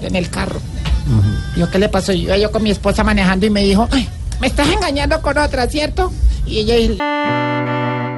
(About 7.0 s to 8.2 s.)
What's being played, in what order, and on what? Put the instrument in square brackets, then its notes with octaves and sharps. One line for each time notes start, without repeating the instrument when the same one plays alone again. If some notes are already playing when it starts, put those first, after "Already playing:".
Already playing: [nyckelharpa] D4
[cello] B2
[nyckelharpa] D4